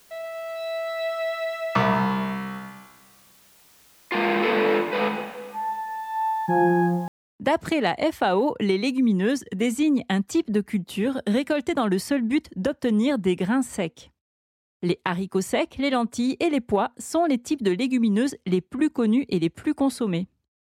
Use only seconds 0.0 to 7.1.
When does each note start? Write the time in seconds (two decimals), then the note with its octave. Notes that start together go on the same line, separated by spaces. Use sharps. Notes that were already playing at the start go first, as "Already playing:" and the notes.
0.11 E5
1.75 C2
4.12 G#3 A#3 F4
4.43 G#3 F4 A4 B4
4.93 G#3 A3 B4
5.54 A5
6.48 F3 G#5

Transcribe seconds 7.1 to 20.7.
D'après la FAO, les légumineuses désignent un type de culture récoltée dans le seul but d'obtenir des grains secs. Les haricots secs, les lentilles et les pois sont les types de légumineuses les plus connus et les plus consommés.